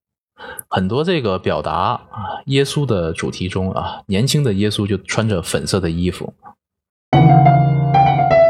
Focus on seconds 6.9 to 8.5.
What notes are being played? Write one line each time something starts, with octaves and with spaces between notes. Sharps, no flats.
D#2 C#3 E3 F#5
F5
F5
G5
F#5
F5
E5